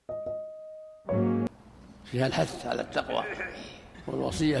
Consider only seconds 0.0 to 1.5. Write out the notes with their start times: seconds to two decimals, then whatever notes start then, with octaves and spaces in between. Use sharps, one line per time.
0.09 D#5
0.26 D#5
1.08 G#2 F#3 A#3 C#4 C#5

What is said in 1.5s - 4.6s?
فيها الحث على التقوى والوصية